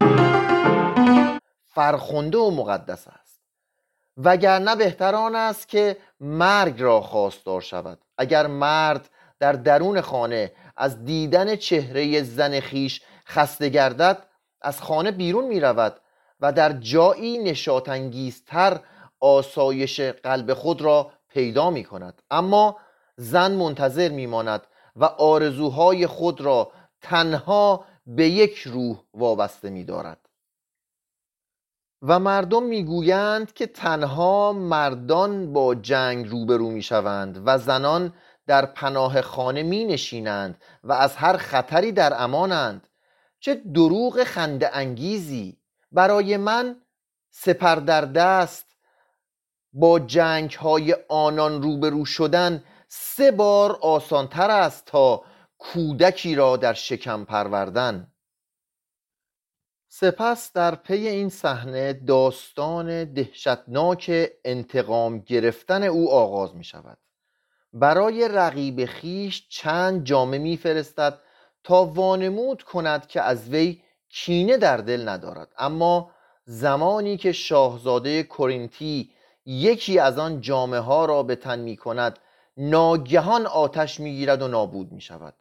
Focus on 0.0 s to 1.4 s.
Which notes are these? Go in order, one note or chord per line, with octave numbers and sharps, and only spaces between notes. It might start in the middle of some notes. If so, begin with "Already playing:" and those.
C3 D#3 G3 G#4
F4
G4
F4
D3 F3 G#3
B3
B3
D4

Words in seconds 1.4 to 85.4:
فرخنده و مقدس است. وگرنه بهتران است که مرگ را خواستار شود. اگر مرد در درون خانه از دیدن چهره زن خیش خسته گردد از خانه بیرون می رود و در جایی نشاتانگیزتر آسایش قلب خود را پیدا می کند اما زن منتظر می ماند و آرزوهای خود را تنها به یک روح وابسته می دارد و مردم می‌گویند که تنها مردان با جنگ روبرو می شوند و زنان در پناه خانه می نشینند و از هر خطری در امانند. چه دروغ خنده انگیزی! برای من سپر در دست با جنگ های آنان روبرو شدن سه بار آسانتر است تا کودکی را در شکم پروردن. سپس در پی این صحنه داستان دهشتناک انتقام گرفتن او آغاز می شود برای رقیب خیش چند جامه میفرستد تا وانمود کند که از وی کینه در دل ندارد. اما زمانی که شاهزاده کورینتی یکی از آن جامعه ها را به تن می کند ناگهان آتش می‌گیرد و نابود می شود